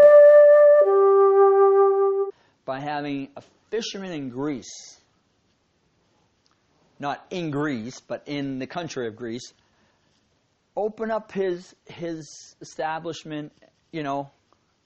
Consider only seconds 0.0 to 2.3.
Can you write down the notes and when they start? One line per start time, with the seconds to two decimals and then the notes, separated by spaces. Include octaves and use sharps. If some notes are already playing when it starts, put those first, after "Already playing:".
Already playing: D5
0.84 G4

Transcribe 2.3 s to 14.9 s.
by having a fisherman in Greece, not in Greece, but in the country of Greece, open up his his establishment you know,